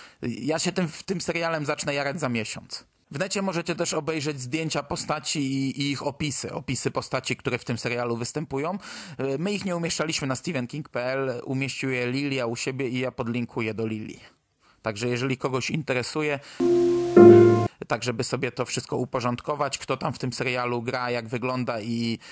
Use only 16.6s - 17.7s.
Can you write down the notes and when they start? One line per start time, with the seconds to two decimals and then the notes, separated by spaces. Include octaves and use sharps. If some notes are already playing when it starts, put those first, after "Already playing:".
Already playing: C3 F4
17.16 A2 G3 F4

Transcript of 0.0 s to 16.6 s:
ja się tym, tym serialem zacznę jarać za miesiąc. W necie możecie też obejrzeć zdjęcia postaci i, i ich opisy, opisy postaci, które w tym serialu występują. E, My ich nie umieszczaliśmy na stevenking.pl, umieścił je Lilia u siebie i ja podlinkuję do Lili. Także jeżeli kogoś interesuje,